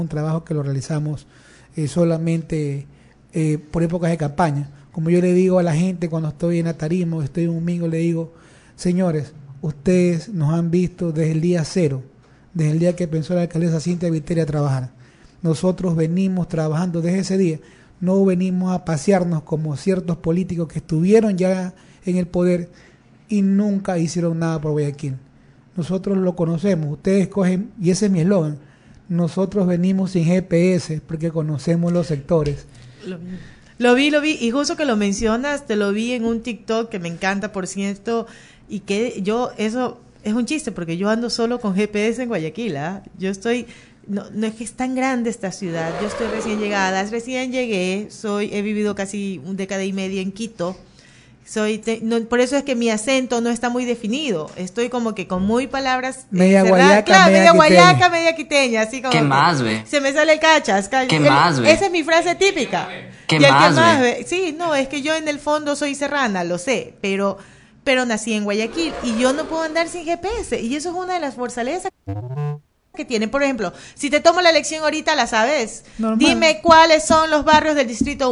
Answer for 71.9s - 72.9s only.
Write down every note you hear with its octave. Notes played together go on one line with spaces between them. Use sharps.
G2
G#2
B2
C3
D3